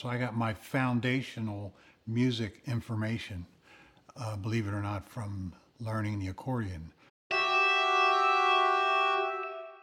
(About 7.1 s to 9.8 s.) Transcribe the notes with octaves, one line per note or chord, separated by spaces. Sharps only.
F#4 G4 E5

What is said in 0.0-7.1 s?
So I got my foundational music information, uh, believe it or not, from learning the accordion.